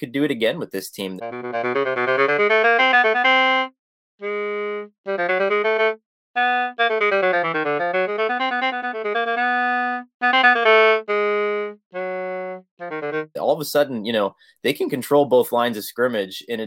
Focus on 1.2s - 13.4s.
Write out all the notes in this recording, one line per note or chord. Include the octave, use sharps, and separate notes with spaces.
A#2
B2
B2
A#2
B2
C#3
C3
B2
C3
C#3
D3
G#3
A3
A#3
C4
B3
A3
B3
C4
G#3
G3
F3
F#3
G3
G#3
A3
A3
B3
A#3
A3
G#3
G3
F#3
F3
E3
D#3
D3
F3
F#3
G#3
A3
B3
C4
B3
C4
B3
B3
A3
G#3
A#3
A#3
B3
B3
C4
B3
A#3
A3
G#3
F#3
F3
D#3
D3
D#3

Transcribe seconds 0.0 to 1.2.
could do it again with this team.